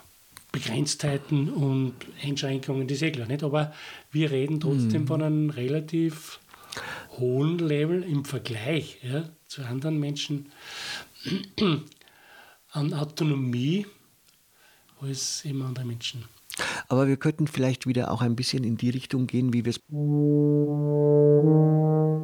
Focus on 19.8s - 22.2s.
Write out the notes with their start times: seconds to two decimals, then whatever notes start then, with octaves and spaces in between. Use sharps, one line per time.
19.91 D3
20.66 D3
21.40 D#3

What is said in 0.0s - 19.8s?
Begrenztheiten und Einschränkungen, die ist eh klar, nicht? Aber wir reden trotzdem mhm. von einem relativ hohen Level im Vergleich ja, zu anderen Menschen an Autonomie als eben andere Menschen. Aber wir könnten vielleicht wieder auch ein bisschen in die Richtung gehen, wie wir es